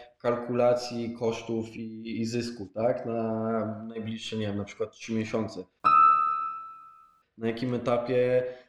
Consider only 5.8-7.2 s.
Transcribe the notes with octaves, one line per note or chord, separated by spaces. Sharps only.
D#6 E6